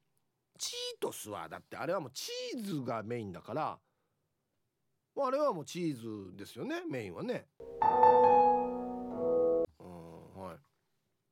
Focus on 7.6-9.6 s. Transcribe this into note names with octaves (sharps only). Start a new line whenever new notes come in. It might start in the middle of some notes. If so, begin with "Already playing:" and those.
Already playing: C3 D#3
B2 F#3 A#3 D#4 A5
A5
G#5
G#2 E3 A3